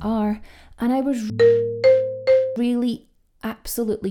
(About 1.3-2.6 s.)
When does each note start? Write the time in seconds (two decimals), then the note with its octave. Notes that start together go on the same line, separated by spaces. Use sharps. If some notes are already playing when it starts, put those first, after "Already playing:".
Already playing: A2 G3 A#3
1.40 A#4
1.84 C5
2.27 C5